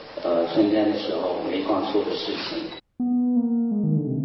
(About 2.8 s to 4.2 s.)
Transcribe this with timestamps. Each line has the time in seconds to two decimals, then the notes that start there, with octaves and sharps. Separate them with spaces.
3.00 B3
3.36 A#3
3.71 G#3
3.84 D#3
3.96 D3
4.07 C3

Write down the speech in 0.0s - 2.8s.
：“呃，春天的时候煤矿出的事情。”